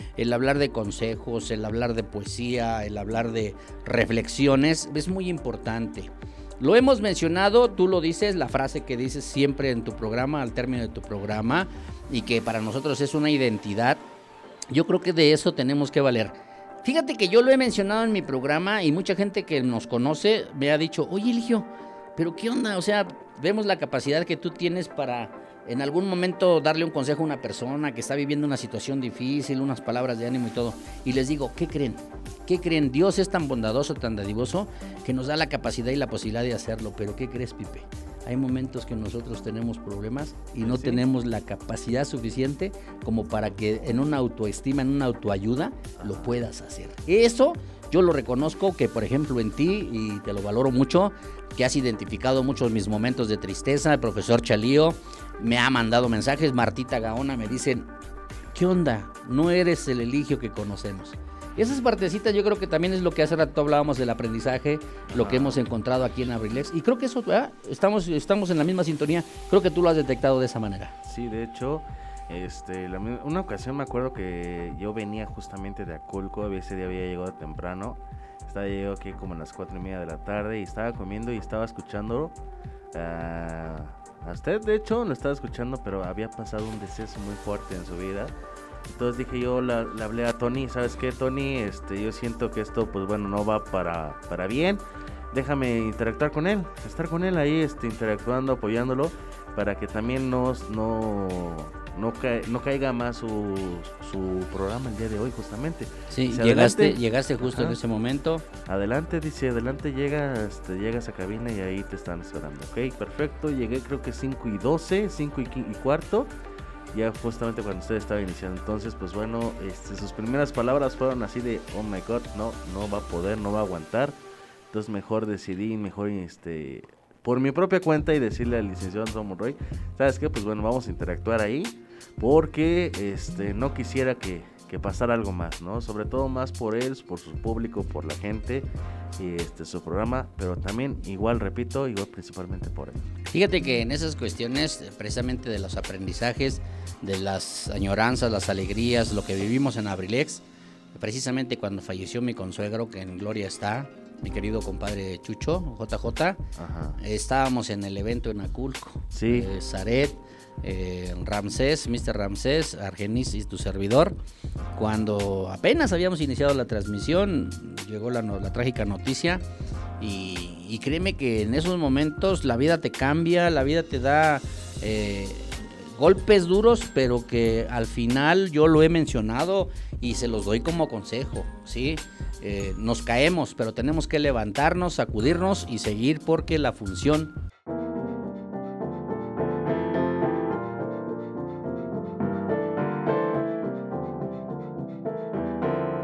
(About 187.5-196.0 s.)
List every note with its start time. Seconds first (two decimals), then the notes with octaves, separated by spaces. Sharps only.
187.66 E2 E3 A#3 E4
187.95 E2 C3 G3 A#3
188.23 G3 A#3 D4
188.52 C3 G3 D4 G4
188.80 E2 D3 F3 A3
189.08 A#2 G3 D4 A4
189.37 E2 D3 F3 A3
189.66 F2 E3 A3
189.93 F2 C3 F3 A3
190.22 F2 E3 A3 E4 G4
190.50 A#2 G3 A#3 F4
190.79 E3 A#3 D4 A4 C5
191.07 A#2 F3 A#3 D4 A4
191.35 F2 D3 F3
191.63 E2 C3 F3 A#3 E4
191.92 G2 F3 A3
192.20 G2 E3 G3 A#3
192.48 E3 A3 D4 A4
192.77 D3 G3 A#3 F4 A#4
193.06 E3 A3 D4 A4 C5
193.34 E3 A3 E4
193.62 C3 G3 A#3
193.91 E2 D3 F3 C4 G4
194.20 C3 E3 G3 C4 E4
194.48 D3 F3 A#3
194.76 C3 E3 G3
195.05 E3 A3 E4 A#4
195.33 E2 E3 G3
195.62 D3 F3 C4 E4 A#4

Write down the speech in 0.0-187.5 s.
el hablar de consejos, el hablar de poesía, el hablar de reflexiones, es muy importante. Lo hemos mencionado, tú lo dices, la frase que dices siempre en tu programa, al término de tu programa, y que para nosotros es una identidad. Yo creo que de eso tenemos que valer. Fíjate que yo lo he mencionado en mi programa y mucha gente que nos conoce me ha dicho, oye Eligio, pero ¿qué onda? O sea, vemos la capacidad que tú tienes para en algún momento darle un consejo a una persona que está viviendo una situación difícil, unas palabras de ánimo y todo. Y les digo, ¿qué creen? ¿Qué creen? Dios es tan bondadoso, tan dadivoso, que nos da la capacidad y la posibilidad de hacerlo. Pero ¿qué crees, Pipe? Hay momentos que nosotros tenemos problemas y no Sí. tenemos la capacidad suficiente como para que en una autoestima, en una autoayuda, lo puedas hacer. Eso yo lo reconozco que, por ejemplo, en ti, y te lo valoro mucho, que has identificado muchos mis momentos de tristeza. El profesor Chalío me ha mandado mensajes. Martita Gaona me dicen, ¿qué onda? No eres el eligio que conocemos. Esas partecitas yo creo que también es lo que hace rato hablábamos del aprendizaje, lo que hemos encontrado aquí en Abrilex. Y creo que eso, ¿verdad? estamos, estamos en la misma sintonía. Creo que tú lo has detectado de esa manera. Sí, de hecho, este, la una ocasión me acuerdo que yo venía justamente de Aculco, ese día había llegado temprano, estaba llegado aquí como a las cuatro y media de la tarde y estaba comiendo y estaba escuchando ah, a usted, de hecho, lo estaba escuchando, pero había pasado un deceso muy fuerte en su vida. Entonces dije yo, la- le hablé a Tony, ¿sabes qué, Tony? Este, yo siento que esto, pues bueno, no va para, para bien. Déjame interactuar con él, estar con él ahí, este, interactuando, apoyándolo, para que también no, no, no, ca- no caiga más su, su programa el día de hoy, justamente. Sí, Dice, llegaste, "Adelante". llegaste justo en ese momento. Adelante, dice, adelante llega, este, llegas a cabina y ahí te están esperando. Ok, perfecto. Llegué creo que 5 y 12, 5 y, qui- y cuarto. Ya justamente cuando usted estaba iniciando. Entonces, pues bueno, este, sus primeras palabras fueron así de, oh my god, no, no va a poder, no va a aguantar. Entonces mejor decidí, mejor este, por mi propia cuenta y decirle al licenciado Antonio Monroy, ¿sabes qué? Pues bueno, vamos a interactuar ahí. Porque este, no quisiera que, que pasara algo más, ¿no? Sobre todo más por él, por su público, por la gente y este, su programa. Pero también, igual, repito, igual principalmente por él. Fíjate que en esas cuestiones, precisamente de los aprendizajes, de las añoranzas, las alegrías, lo que vivimos en Abrilex, precisamente cuando falleció mi consuegro, que en gloria está, mi querido compadre Chucho, JJ, estábamos en el evento en Aculco. Sí. Eh, Zaret, eh, Ramsés, Mr. Ramsés, Argenis y tu servidor. Cuando apenas habíamos iniciado la transmisión, llegó la, trágica noticia. Y, y créeme que en esos momentos la vida te cambia, la vida te da eh, golpes duros, pero que al final yo lo he mencionado y se los doy como consejo, ¿sí? Eh, nos caemos, pero tenemos que levantarnos, sacudirnos y seguir porque la función